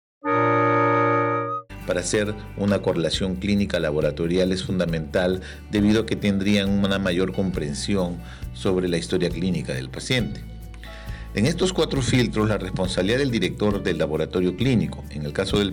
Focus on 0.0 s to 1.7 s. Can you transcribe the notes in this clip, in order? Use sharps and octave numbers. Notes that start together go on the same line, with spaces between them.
A#2 D4 A#4 C#5 D#6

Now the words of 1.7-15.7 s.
para hacer una correlación clínica laboratorial es fundamental debido a que tendrían una mayor comprensión sobre la historia clínica del paciente. En estos cuatro filtros, la responsabilidad del director del laboratorio clínico, en el caso del